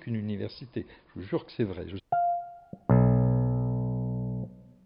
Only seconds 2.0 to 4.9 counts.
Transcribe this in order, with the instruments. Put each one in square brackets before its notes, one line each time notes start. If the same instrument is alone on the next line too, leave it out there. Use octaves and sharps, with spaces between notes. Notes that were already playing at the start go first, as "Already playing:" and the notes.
[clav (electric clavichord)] F5
B1